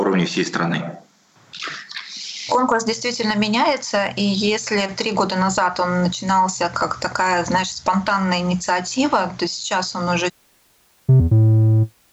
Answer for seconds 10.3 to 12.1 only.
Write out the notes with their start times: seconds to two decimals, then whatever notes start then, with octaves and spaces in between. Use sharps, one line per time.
11.09 C3
11.20 E2
11.31 A2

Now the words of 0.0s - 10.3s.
уровне всей страны? Конкурс действительно меняется, и если три года назад он начинался как такая, знаешь, спонтанная инициатива, то сейчас он уже